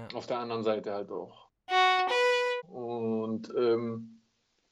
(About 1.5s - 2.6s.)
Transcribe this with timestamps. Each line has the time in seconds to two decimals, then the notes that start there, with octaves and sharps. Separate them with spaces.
1.70 F#4
2.09 B4